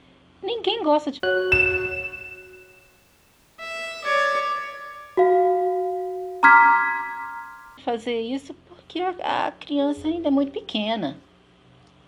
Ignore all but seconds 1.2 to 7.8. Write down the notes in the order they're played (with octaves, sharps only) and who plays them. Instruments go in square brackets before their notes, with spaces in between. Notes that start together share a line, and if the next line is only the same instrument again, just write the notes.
[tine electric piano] F#4 C#5 F#6
[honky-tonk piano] E7
[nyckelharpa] E5
C#5 D5
[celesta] F#4 F5
A#5 C6 D6 F6 G#6 B6